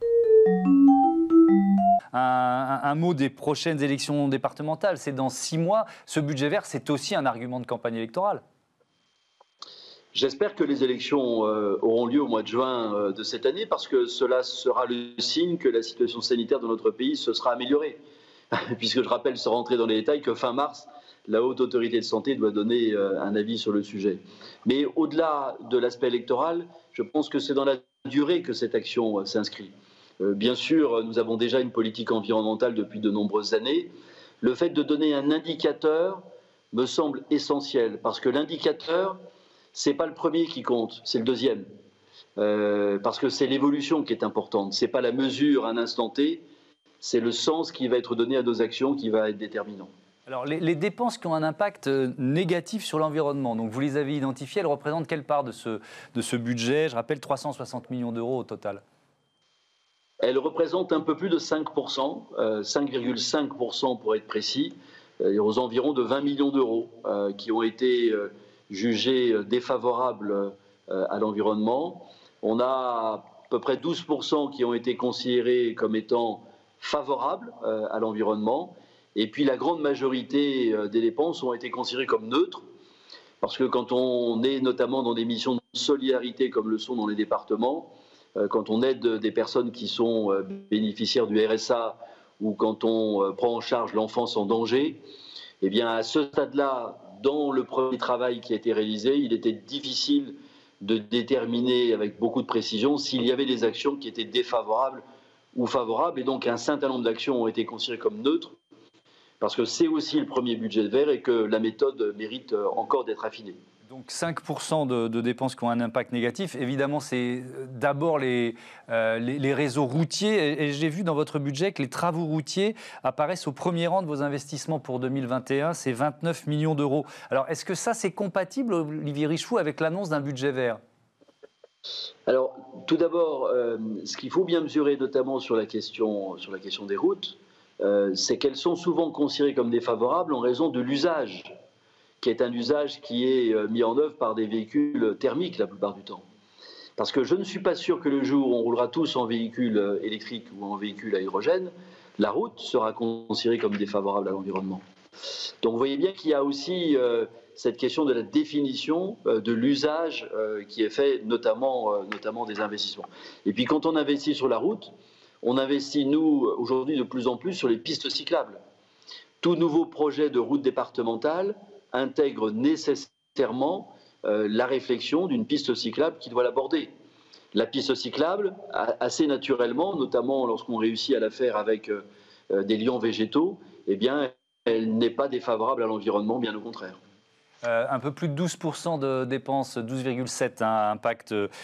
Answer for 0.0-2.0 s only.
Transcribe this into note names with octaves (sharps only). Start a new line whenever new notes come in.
A#4
A4
F#3
C#4
G5
E4
E4
G3
F5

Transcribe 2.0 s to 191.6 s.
un, mot des prochaines élections départementales. C'est dans six mois. Ce budget vert, c'est aussi un argument de campagne électorale. J'espère que les élections auront lieu au mois de juin de cette année parce que cela sera le signe que la situation sanitaire de notre pays se sera améliorée. puisque je rappelle, sans rentrer dans les détails, que fin mars, la haute autorité de santé doit donner euh, un avis sur le sujet. Mais au-delà de l'aspect électoral, je pense que c'est dans la durée que cette action euh, s'inscrit. Euh, bien sûr, nous avons déjà une politique environnementale depuis de nombreuses années. Le fait de donner un indicateur me semble essentiel, parce que l'indicateur, c'est pas le premier qui compte, c'est le deuxième. parce que c'est l'évolution qui est importante, c'est pas la mesure à un instant T, c'est le sens qui va être donné à nos actions qui va être déterminant. Alors, les, dépenses qui ont un impact euh, négatif sur l'environnement, donc vous les avez identifiées, elles représentent quelle part de ce, de ce budget? Je rappelle 360 millions d'euros au total. Elles représentent un peu plus de 5%, 5,5% euh, pour être précis, euh, aux environs de 20 millions d'euros qui ont été jugés défavorables à l'environnement. On a à peu près 12% qui ont été considérés comme étant favorables euh, à l'environnement. Et puis la grande majorité euh, des dépenses ont été considérées comme neutres, parce que quand on est notamment dans des missions de solidarité comme le sont dans les départements, euh, quand on aide des personnes qui sont bénéficiaires du RSA ou quand on prend en charge l'enfance en danger, eh bien à ce stade-là, dans le premier travail qui a été réalisé, il était difficile de déterminer avec beaucoup de précision s'il y avait des actions qui étaient défavorables ou favorables, et donc un certain nombre d'actions ont été considérées comme neutres, parce que c'est aussi le premier budget vert et que la méthode mérite euh, encore d'être affinée. Donc 5% de, dépenses qui ont un impact négatif. Évidemment, c'est euh, d'abord les, euh, les, réseaux routiers. Et, j'ai vu dans votre budget que les travaux routiers apparaissent au premier rang de vos investissements pour 2021. C'est 29 millions d'euros. Alors, est-ce que ça, c'est compatible, Olivier Richefou, avec l'annonce d'un budget vert? Alors, tout d'abord, euh, ce qu'il faut bien mesurer, notamment sur la question, des routes, c'est qu'elles sont souvent considérées comme défavorables en raison de l'usage qui est un usage qui est euh, mis en œuvre par des véhicules thermiques la plupart du temps. Parce que je ne suis pas sûr que le jour où on roulera tous en véhicule euh, électrique ou en véhicule à hydrogène, la route sera considérée comme défavorable à l'environnement. Donc vous voyez bien qu'il y a aussi euh, cette question de la définition de l'usage qui est fait notamment, notamment des investissements. Et puis quand on investit sur la route, on investit nous aujourd'hui de plus en plus sur les pistes cyclables. Tout nouveau projet de route départementale intègre nécessairement euh, la réflexion d'une piste cyclable qui doit l'aborder. La piste cyclable, assez naturellement, notamment lorsqu'on réussit à la faire avec euh, euh, des lions végétaux, eh bien, elle n'est pas défavorable à l'environnement, bien au contraire. Euh, un peu plus de 12% de dépenses, 12,7, un impact euh,